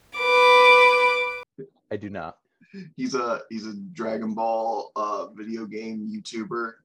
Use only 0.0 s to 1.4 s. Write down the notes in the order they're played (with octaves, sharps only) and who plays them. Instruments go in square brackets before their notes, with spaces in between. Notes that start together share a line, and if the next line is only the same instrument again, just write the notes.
[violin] B4 D6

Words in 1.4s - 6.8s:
I do not. He's a he's a Dragon Ball uh, video game YouTuber.